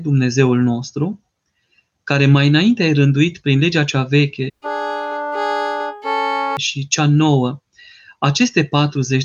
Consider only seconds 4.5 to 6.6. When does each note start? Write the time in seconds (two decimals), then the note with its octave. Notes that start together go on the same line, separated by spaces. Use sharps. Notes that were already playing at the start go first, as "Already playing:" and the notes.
4.64 D4 G#4
5.34 G#4
6.04 C#4 A4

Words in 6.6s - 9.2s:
și cea nouă aceste 40